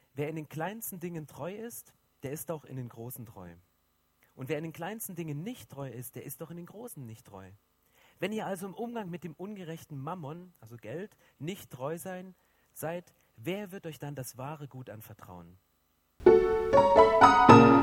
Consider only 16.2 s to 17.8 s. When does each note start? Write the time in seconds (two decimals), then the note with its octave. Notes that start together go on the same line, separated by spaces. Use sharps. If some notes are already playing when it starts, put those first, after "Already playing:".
16.26 F#4 A4
16.73 C#5 A#5
16.96 A4 E5 B5
17.21 F#5 A#5 B5 D#6
17.49 A#2 C#3 A#4 A5 D#6 E7